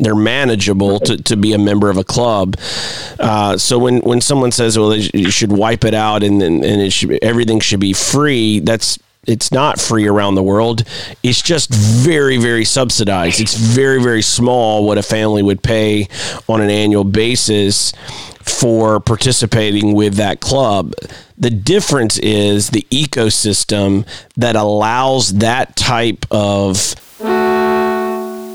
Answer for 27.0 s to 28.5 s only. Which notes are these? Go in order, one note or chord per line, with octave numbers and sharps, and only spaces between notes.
A3 F#4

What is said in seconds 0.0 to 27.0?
They're manageable to, to be a member of a club. Uh, so when, when someone says, "Well, you should wipe it out and and, and it should, everything should be free," that's it's not free around the world. It's just very, very subsidized. It's very, very small what a family would pay on an annual basis for participating with that club. The difference is the ecosystem that allows that type of